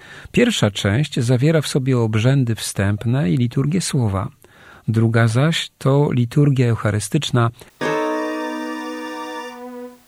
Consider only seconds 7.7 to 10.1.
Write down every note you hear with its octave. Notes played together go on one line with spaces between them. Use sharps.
B3 D#4 A4 C5 C#5 A#5 D6 A6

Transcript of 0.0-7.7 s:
Pierwsza część zawiera w sobie obrzędy wstępne i liturgię słowa. Druga zaś to liturgia eucharystyczna